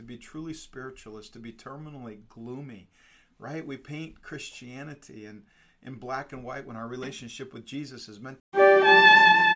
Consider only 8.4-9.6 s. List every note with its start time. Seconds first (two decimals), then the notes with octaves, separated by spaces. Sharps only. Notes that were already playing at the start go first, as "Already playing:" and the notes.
8.55 G4 D5
8.85 A5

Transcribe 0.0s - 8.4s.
be truly spiritual is to be terminally gloomy, right? We paint Christianity in, in black and white when our relationship with Jesus is meant